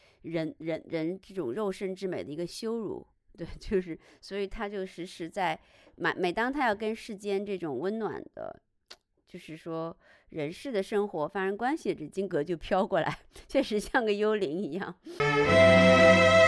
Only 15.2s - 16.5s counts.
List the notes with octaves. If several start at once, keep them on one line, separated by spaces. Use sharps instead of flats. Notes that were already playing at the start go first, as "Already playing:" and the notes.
Already playing: D3 A4
G2 F#3 C4 E4 C5 E5